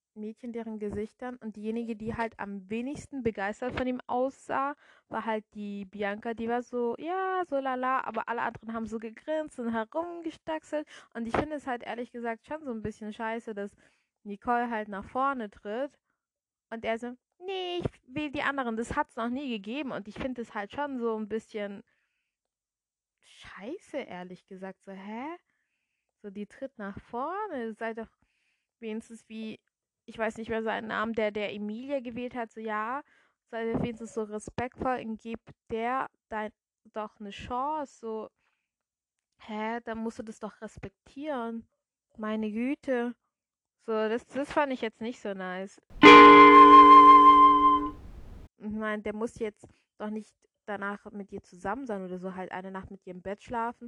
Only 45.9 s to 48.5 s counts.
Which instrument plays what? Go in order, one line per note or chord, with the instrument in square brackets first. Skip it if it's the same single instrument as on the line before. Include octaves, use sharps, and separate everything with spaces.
[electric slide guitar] D4 G#4 A#4 [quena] C6